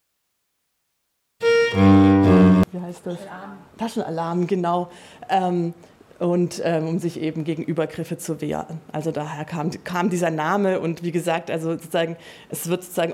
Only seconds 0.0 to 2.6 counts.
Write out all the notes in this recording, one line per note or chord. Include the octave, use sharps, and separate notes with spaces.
A#4
G2
F#2